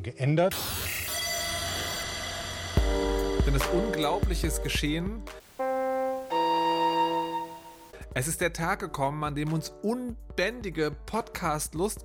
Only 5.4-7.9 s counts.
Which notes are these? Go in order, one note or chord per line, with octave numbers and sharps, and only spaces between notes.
C4
E3 A#5